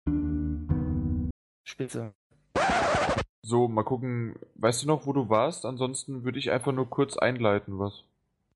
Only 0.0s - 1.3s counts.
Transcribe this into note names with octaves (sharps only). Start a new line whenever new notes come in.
D#2 D4
F#1 D#2 D#3 B3